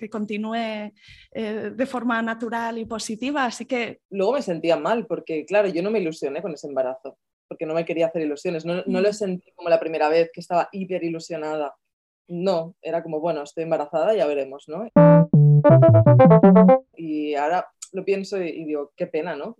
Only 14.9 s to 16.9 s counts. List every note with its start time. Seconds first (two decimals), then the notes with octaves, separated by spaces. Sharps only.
14.96 E3 D4
15.34 D3
15.64 D4
15.70 C3 E4
15.82 E4
15.88 A2
15.94 E4
16.06 B2 D4
16.19 C4
16.25 E3
16.30 A3
16.43 F#3 G3
16.55 A3
16.68 C4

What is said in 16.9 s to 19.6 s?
Y ahora lo pienso y, digo, qué pena, ¿no?